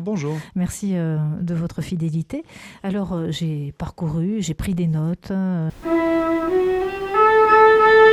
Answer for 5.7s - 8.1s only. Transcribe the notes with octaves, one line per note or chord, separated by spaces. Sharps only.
E4
F#4
G4
A4
A4
A4